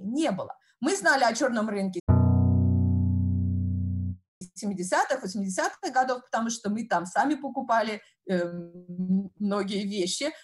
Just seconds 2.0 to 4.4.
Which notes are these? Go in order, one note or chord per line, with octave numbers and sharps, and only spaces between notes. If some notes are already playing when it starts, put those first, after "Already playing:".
F#2 B2